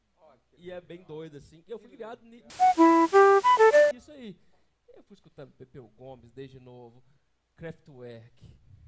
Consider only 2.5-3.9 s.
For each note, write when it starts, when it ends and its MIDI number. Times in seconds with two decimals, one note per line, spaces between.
2.60 2.71 78
2.77 3.05 64
3.13 3.38 67
3.44 3.57 83
3.58 3.70 69
3.72 3.84 74